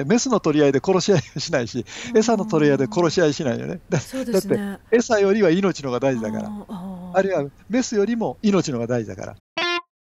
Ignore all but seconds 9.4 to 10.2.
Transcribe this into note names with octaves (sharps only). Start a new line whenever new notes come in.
E4
F4